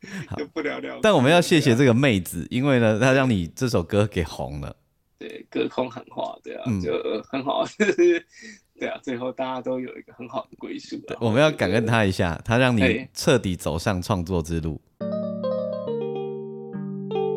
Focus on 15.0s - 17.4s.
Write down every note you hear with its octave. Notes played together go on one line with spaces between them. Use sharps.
A2 F#3 A3 D5
D#5
D5
C5
D#5
D5
C5
D3 A3 A#4
G4
G4
D3 G3
A4
G4